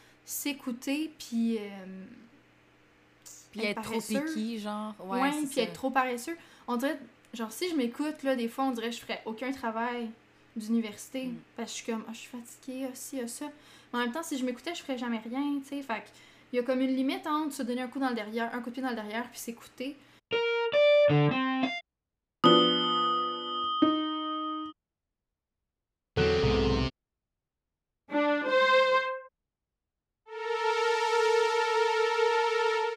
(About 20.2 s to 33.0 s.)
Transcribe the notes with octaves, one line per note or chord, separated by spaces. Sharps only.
A#4
D5
D3
C4
F5
F3 B3 D4 D#6 G7
D#4
E2 D3 F#3 C4 A4 F#6 E7
B1 E2 G#2 C3
D4
C5
A4 A#4